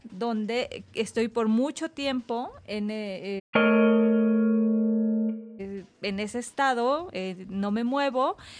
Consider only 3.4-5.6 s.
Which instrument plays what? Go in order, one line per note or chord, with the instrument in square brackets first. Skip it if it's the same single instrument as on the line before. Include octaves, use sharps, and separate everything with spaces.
[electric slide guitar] A3 A#4 C#5 D#5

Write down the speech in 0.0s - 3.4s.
donde estoy por mucho tiempo en, eh,